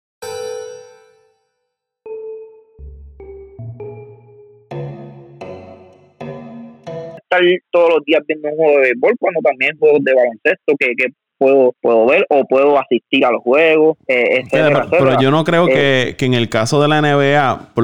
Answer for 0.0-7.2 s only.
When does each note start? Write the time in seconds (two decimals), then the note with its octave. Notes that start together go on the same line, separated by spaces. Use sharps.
0.22 A4 B4 G5
2.06 A4
2.79 C#2
3.20 G4
3.59 A#2
3.80 G#4
4.71 C#2
5.41 F#2
6.21 D#2
6.87 E3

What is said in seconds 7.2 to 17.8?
estar todos los días viendo un juego de béisbol cuando también juegos de baloncesto que, que puedo, puedo ver o puedo asistir a los juegos. Eh, pero, yo no creo que, eh, que, en el caso de la NBA, por